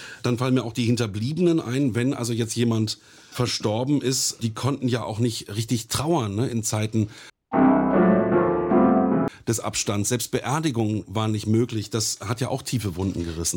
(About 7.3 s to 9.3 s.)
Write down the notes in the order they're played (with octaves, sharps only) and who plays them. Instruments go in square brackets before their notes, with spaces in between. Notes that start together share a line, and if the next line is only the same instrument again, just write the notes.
[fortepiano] C2 C3 E3 G#3 [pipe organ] C4 D4
[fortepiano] A2 F3 A3 D4 F#4 [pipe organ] F#3 G#3
[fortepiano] D#2 D3 F3
[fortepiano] G2 D3 G3 C4 F4 [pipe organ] A3 B3
[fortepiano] C#3 E3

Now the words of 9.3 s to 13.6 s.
des Abstands. Selbst Beerdigungen waren nicht möglich. Das hat ja auch tiefe Wunden gerissen.